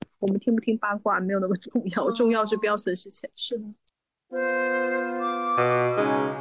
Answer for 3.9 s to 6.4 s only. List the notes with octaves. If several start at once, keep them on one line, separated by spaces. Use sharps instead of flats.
B3 F4 C5
D6
B2
C#3 G#3 C#4 D#4